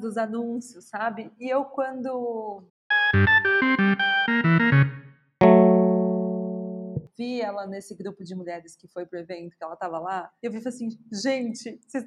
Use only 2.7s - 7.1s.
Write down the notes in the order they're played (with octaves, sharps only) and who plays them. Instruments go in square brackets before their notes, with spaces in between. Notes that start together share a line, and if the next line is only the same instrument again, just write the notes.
[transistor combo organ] G#5
G2
A5
G4
C4
G3
G5
A#3
E3
A#3
C#3
[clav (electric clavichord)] F#3 A3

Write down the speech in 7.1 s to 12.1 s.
vi ela nesse grupo de mulheres que foi pro evento, que ela tava lá, eu vi assim, gente, vocês